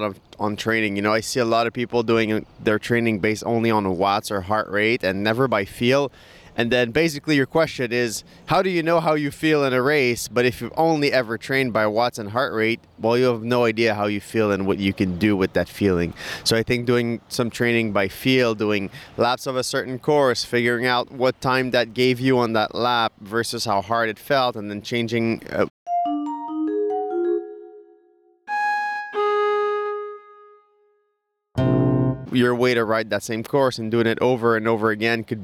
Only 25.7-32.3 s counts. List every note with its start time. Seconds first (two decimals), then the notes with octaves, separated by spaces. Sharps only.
25.87 F5
26.05 D4
26.26 A#5
26.48 D#4
26.67 G#4
26.90 F#5
27.11 F4
27.25 G#4
28.49 G#5
29.14 G#4
31.58 A#1 C3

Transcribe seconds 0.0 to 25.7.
of on training. You know, I see a lot of people doing their training based only on watts or heart rate and never by feel. And then basically your question is, how do you know how you feel in a race? But if you've only ever trained by watts and heart rate, well, you have no idea how you feel and what you can do with that feeling. So I think doing some training by feel, doing laps of a certain course, figuring out what time that gave you on that lap versus how hard it felt, and then changing uh,